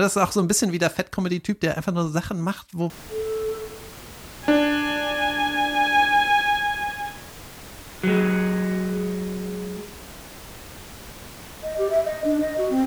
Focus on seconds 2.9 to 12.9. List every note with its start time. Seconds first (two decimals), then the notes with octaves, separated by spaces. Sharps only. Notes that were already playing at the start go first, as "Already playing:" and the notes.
3.11 A4
4.48 D4 G#5
8.03 F#3 G#3
11.63 D#5
11.78 G4
11.90 E5
12.05 D#5
12.24 D4
12.41 D#5
12.58 F#4
12.71 C4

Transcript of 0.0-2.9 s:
Das ist auch so ein bisschen wie der Fett-Comedy-Typ, der einfach nur Sachen macht, wo